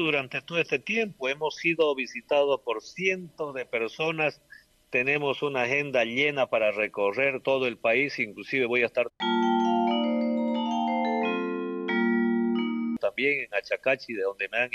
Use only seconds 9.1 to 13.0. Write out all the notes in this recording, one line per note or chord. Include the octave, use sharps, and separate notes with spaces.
G3 A#3 F4 A5
G5
G5
F5
A#3 D#4 D5
C5
C5
A#5
A#5
A#3 D#4 A5
F5
G5
C5
A4
G3 C4 F4
G3 A#3 F4
A#3 D#4